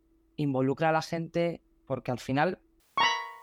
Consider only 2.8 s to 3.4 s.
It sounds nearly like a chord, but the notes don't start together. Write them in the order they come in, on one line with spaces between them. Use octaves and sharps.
C#6 A#5 B5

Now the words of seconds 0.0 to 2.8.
involucra a la gente porque al final